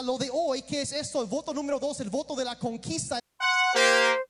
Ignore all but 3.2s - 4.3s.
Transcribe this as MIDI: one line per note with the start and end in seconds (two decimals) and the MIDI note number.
3.41 3.73 78
3.41 3.74 84
3.74 4.11 58
3.74 4.11 67
3.74 4.21 72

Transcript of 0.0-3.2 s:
lo de hoy, que es esto, el voto número dos, el voto de la conquista,